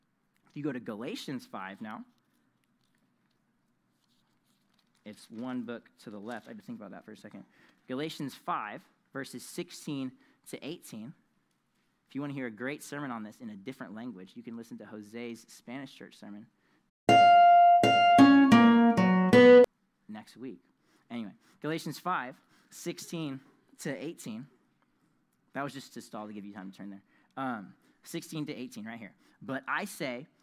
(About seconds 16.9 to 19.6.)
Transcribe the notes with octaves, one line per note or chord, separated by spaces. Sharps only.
F5
F5
C#4
A#3
F#3
B3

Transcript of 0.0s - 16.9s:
If you go to Galatians 5 now, it's one book to the left. I had to think about that for a second. Galatians 5, verses 16 to 18. If you want to hear a great sermon on this in a different language, you can listen to Jose's Spanish church sermon